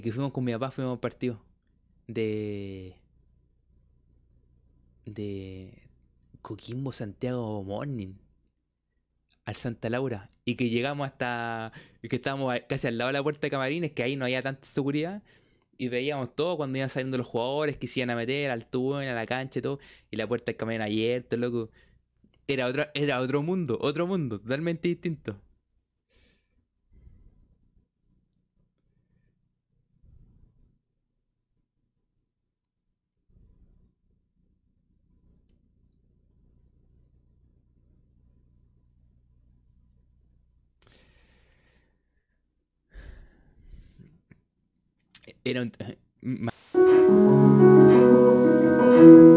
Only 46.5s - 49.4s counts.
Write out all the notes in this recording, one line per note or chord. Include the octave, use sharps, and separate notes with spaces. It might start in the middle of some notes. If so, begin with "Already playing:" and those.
F#4
D#4
G#3
C#3
G#3
F#4
D#4
B3
B3
B3
D#4
D#4
B3
E3
E3